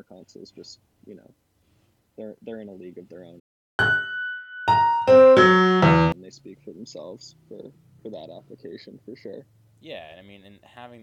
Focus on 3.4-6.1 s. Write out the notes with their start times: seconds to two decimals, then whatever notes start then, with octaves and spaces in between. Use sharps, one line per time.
3.79 F#6
4.68 A#5
5.07 C4
5.37 F#3
5.82 E2